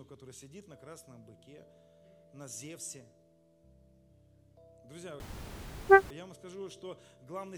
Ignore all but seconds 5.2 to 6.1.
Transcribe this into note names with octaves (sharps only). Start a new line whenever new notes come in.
G4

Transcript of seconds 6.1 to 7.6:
я вам скажу, что главный